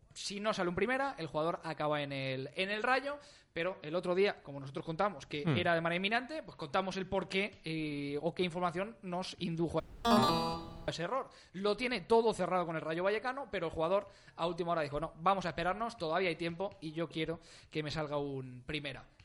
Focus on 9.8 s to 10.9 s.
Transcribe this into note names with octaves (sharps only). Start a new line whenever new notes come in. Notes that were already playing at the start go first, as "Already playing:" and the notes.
A#3
G#3
C3
D4
E3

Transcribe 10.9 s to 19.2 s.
a ese error. Lo tiene todo cerrado con el Rayo Vallecano, pero el jugador a última hora dijo: No, vamos a esperarnos, todavía hay tiempo y yo quiero que me salga un primera.